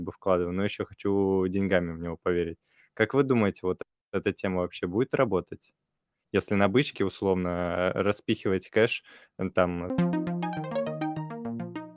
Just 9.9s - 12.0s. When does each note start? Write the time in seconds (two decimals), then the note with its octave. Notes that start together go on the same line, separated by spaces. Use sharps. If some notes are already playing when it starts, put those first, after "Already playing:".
Already playing: C4
9.98 F3
10.13 D#4
10.27 F3
10.42 D#4 G#5
10.53 G5
10.57 D#3
10.64 C5
10.71 A#3 C#5
10.87 D#3 D#5
11.01 D#4 G5
11.16 D#3 A#5
11.30 A#3
11.45 A#2
11.60 F3
11.76 D#4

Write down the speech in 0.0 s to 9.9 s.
бы вкладываю, но еще хочу деньгами в него поверить. Как вы думаете, вот эта тема вообще будет работать? Если на бычке условно распихивать кэш там